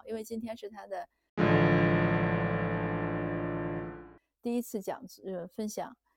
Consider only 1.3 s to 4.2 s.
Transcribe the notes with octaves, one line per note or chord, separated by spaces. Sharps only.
A1 D3 F3 G#3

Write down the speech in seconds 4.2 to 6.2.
第一次讲呃分享，